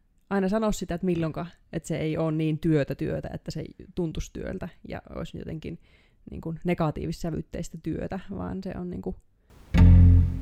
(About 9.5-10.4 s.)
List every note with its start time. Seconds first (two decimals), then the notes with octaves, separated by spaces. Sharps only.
9.74 F1 F3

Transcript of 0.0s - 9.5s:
aina sano sitä, että milloinka, että se ei ole niin työtä työtä, että se tuntuisi työltä ja olisi jotenkin niin kuin negatiivissävytteistä työtä, vaan se on niin kuin